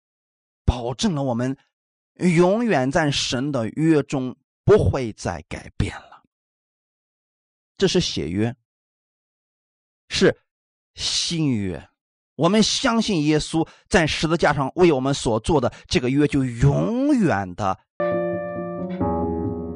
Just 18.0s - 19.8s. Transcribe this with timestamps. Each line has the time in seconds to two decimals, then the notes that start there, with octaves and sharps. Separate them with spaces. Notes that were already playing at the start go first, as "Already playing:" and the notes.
Already playing: F3 D5
18.12 F3
18.33 F3
18.56 F3
18.78 F#3
19.01 E2
19.22 E2
19.45 E2